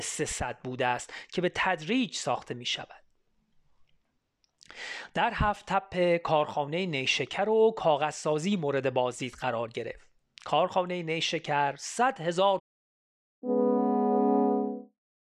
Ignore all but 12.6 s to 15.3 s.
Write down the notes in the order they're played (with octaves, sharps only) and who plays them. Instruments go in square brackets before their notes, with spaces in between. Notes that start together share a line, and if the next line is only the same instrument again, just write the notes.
[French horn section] G#3 B3 C#4